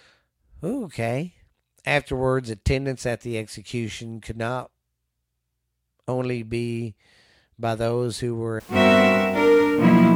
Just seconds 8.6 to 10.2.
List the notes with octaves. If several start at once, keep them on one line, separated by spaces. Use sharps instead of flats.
G2 B3 C4 F#4 A#4 E5
D4 A#4
B2 F3 F#3 A#3 E4